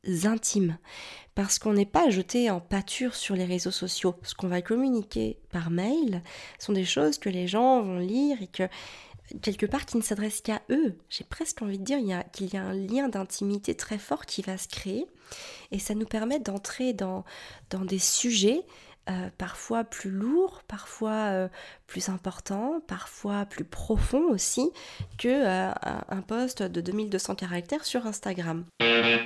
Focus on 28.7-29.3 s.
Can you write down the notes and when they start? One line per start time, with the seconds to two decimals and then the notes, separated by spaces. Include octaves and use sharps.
28.81 A#2
29.03 A#2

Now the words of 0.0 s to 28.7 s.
intime parce qu'on n'est pas jeté en pâture sur les réseaux sociaux. Ce qu'on va communiquer par mail sont des choses que les gens vont lire et que quelque part qui ne s'adressent qu'à eux. J'ai presque envie de dire qu'il y a un lien d'intimité très fort qui va se créer et ça nous permet d'entrer dans, dans des sujets euh, parfois plus lourd, parfois euh, plus important, parfois plus profond aussi que euh, un post de 2200 caractères sur Instagram.